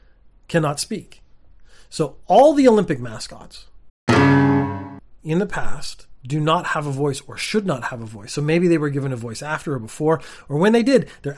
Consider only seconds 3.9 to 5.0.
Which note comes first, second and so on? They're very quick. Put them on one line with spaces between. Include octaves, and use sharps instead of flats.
A#2 G2 C#3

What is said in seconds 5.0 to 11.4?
in the past do not have a voice or should not have a voice. So maybe they were given a voice after or before, or when they did, they're